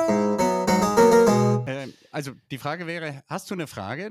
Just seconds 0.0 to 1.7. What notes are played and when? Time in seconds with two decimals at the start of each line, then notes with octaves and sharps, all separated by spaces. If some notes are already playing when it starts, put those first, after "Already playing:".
Already playing: E4
0.08 G#2
0.39 F#3 B3
0.68 G#2 F#3 F#4
0.82 G#3 G#4
0.97 F#3 A#3 B3 A#4
1.11 A#3 A#4
1.27 B2 G#3 G#4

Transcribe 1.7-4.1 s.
Äh, also die Frage wäre: Hast du eine Frage?